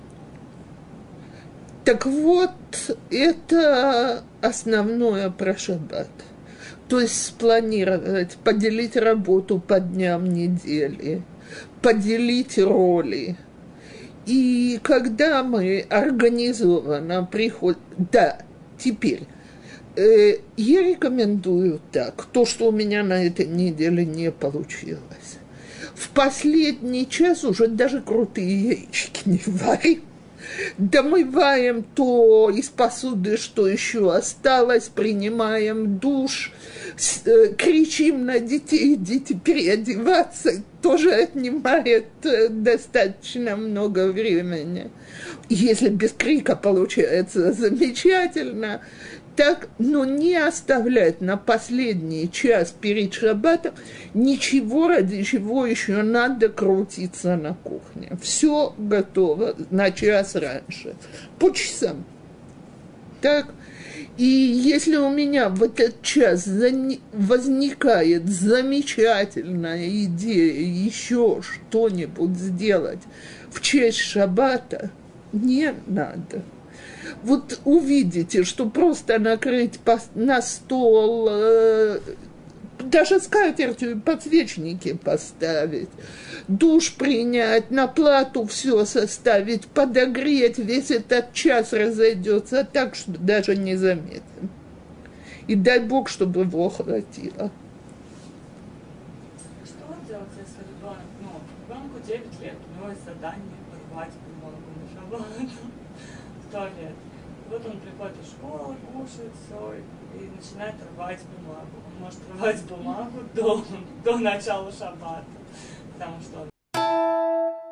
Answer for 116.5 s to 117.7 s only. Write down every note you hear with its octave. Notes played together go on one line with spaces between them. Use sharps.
E4 A5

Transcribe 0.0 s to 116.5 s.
Так вот, это основное про шаббат. То есть спланировать, поделить работу по дням недели, поделить роли. И когда мы организованно приходим... Да, теперь, э, я рекомендую так, то, что у меня на этой неделе не получилось. В последний час уже даже крутые яички не варим домываем то из посуды, что еще осталось, принимаем душ, э, кричим на детей, идите переодеваться, тоже отнимает э, достаточно много времени. Если без крика получается замечательно, так, но не оставлять на последний час перед шаббатом ничего, ради чего еще надо крутиться на кухне. Все готово на час раньше, по часам. Так, и если у меня в этот час возникает замечательная идея еще что-нибудь сделать в честь шаббата, не надо вот увидите, что просто накрыть на стол, э, даже скатертью подсвечники поставить, душ принять, на плату все составить, подогреть, весь этот час разойдется так, что даже не заметим. И дай Бог, чтобы его хватило. Что делать, если ребенок, ну, ребенку 9 лет, у него есть задание порвать бумагу на шаббат туалет. Вот он приходит в школу, кушает все и начинает рвать бумагу. Он может рвать бумагу до, до начала шаббата, потому что